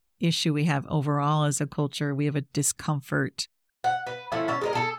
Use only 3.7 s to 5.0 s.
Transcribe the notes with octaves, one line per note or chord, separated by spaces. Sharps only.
F#5
B4
F3 A3 C#4 E4
C#4 A5
G#3 A#4 D#5
G#4 A4